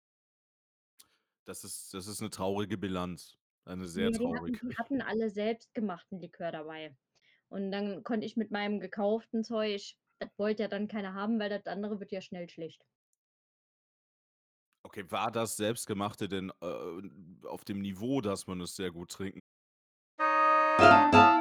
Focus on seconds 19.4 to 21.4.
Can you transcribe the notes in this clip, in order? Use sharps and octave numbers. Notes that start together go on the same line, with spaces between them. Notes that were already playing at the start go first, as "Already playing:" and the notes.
D#4 C#5 D#5
F4 E5 F5
D4
B3 C#4 E4 F5 A5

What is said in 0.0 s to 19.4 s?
Das ist, das ist eine traurige Bilanz. Eine sehr Ja, die, hatten, traurige. die hatten alle selbstgemachten Likör dabei. Und dann konnte ich mit meinem gekauften Zeug, das wollte ja dann keiner haben, weil das andere wird ja schnell schlecht. Okay, war das Selbstgemachte denn äh, auf dem Niveau, dass man es sehr gut trinken